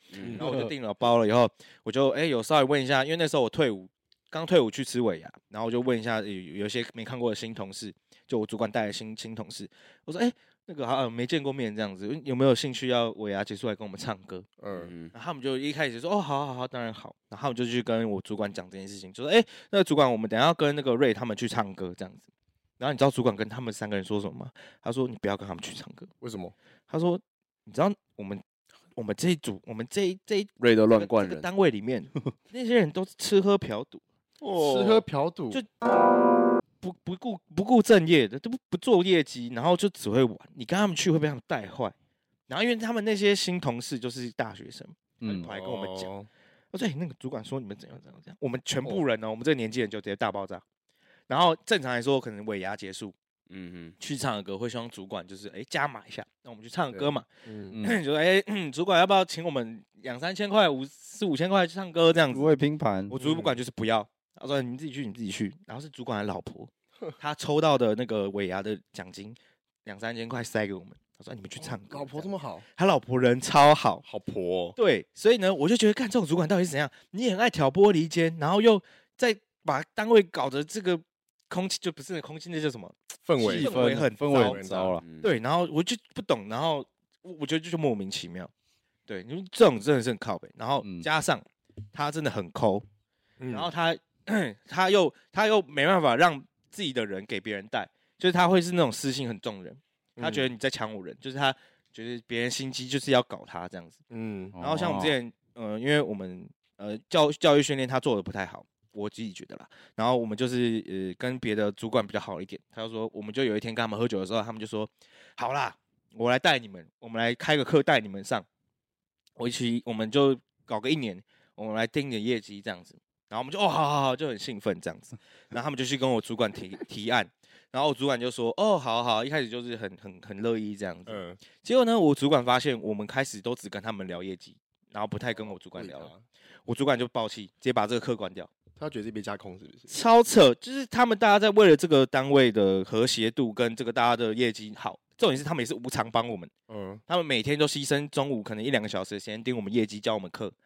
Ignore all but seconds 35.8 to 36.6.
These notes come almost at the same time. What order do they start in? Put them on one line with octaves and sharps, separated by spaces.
A#3 B2 G3 F3